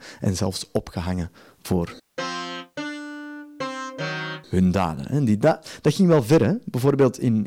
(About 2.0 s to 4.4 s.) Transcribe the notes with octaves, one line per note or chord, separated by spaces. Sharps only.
F3 C4
D4
C4
D#3 F#3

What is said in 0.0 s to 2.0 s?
en zelfs opgehangen voor